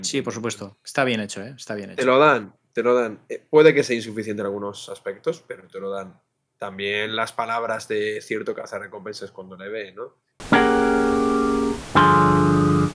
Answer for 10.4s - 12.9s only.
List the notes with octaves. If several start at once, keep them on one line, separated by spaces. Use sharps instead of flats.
A#3 C#4 G4 G#4 A#4 F#5
G2 D3 F3 G#4 C6